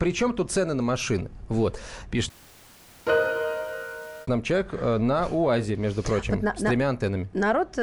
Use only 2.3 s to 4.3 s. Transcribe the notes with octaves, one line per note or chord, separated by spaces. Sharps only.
A#4 C5 D#5 F#6